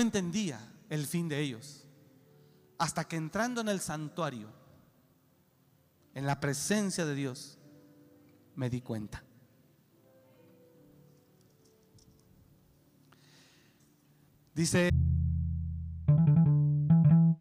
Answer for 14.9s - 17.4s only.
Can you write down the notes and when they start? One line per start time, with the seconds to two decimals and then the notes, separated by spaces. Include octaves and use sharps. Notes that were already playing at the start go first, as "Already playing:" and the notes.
Already playing: E1 E2 C3 E3
16.08 D3
16.18 E3
16.27 D3
16.36 E3
16.46 D3
16.90 E3
17.04 D3
17.11 E3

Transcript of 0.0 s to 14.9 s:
entendía el fin de ellos hasta que entrando en el santuario, en la presencia de Dios, me di cuenta. Dice